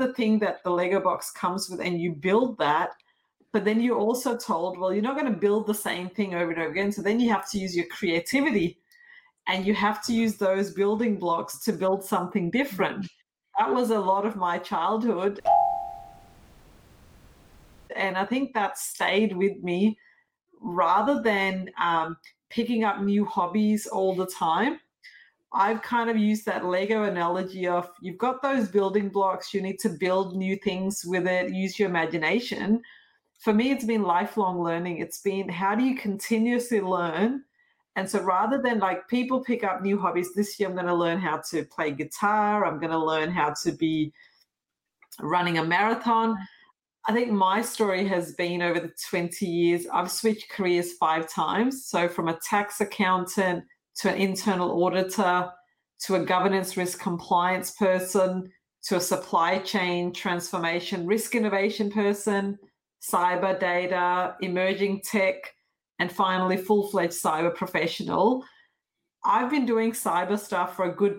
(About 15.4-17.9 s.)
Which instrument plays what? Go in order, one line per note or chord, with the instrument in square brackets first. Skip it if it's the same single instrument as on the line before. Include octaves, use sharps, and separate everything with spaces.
[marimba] E5 F5 G5 G#5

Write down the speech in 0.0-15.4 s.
the thing that the Lego box comes with and you build that but then you're also told, well, you're not going to build the same thing over and over again. So then you have to use your creativity and you have to use those building blocks to build something different. That was a lot of my childhood.